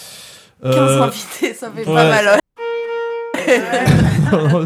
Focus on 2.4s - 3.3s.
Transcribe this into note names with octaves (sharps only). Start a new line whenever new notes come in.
A#4
A#4